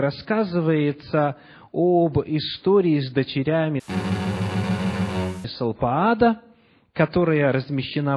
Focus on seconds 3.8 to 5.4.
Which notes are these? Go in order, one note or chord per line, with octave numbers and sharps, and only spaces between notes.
F#2
G#2
F#2
G#2
F#2
G#2
F#2
G#2
F#2
G#2
F#2
G#2
F#2
G#2
F#2
G#2
F#2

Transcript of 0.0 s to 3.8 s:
рассказывается об истории с дочерями